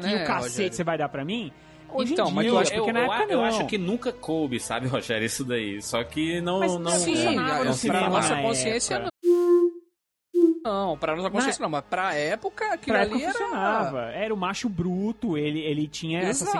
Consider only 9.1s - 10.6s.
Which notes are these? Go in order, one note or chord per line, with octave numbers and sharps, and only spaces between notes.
F4
F4
E4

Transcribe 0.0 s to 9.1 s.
aqui, né, o cacete Rogério? você vai dar pra mim. Hoje Então, em mas eu acho na eu, época eu não. acho que nunca coube, sabe, Rogério, isso daí. Só que não. Mas não sim, funcionava é, no pra cinema nossa na consciência época.